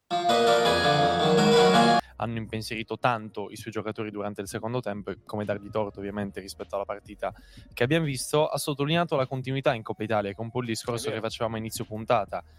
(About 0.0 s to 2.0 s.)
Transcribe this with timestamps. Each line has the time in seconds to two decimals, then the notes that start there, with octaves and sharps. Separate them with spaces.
0.11 F3
0.29 A#2 B4 D#5
0.47 F3 A#4 D5
0.65 F2 G#4 B4
0.84 D3 F3
1.02 F2
1.20 D#3 F#3
1.37 G#2 F#4 A#4
1.52 B4
1.56 D#3 F#3 F#4 A#4
1.74 A#2 F4 G#4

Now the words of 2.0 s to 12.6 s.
hanno impensierito tanto i suoi giocatori durante il secondo tempo e come dargli torto ovviamente rispetto alla partita che abbiamo visto, ha sottolineato la continuità in Coppa Italia che è un po' il discorso che facevamo a inizio puntata.